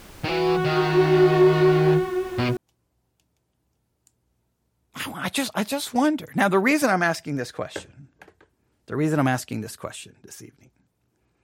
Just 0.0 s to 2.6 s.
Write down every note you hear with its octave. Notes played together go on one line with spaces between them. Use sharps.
D#3
E3 F#4
D#3
B2